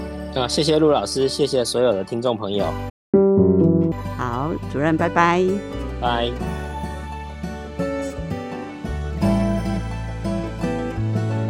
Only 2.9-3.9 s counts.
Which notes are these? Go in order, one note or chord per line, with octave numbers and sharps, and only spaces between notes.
G3
F#2
E3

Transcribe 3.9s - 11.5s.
好，主任，拜拜。拜。